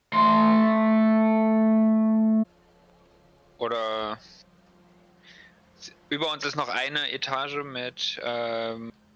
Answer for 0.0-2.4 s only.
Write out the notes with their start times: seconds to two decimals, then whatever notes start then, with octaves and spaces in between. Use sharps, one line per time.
0.13 A3 C6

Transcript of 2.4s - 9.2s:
Oder über uns ist noch eine Etage mit ähm,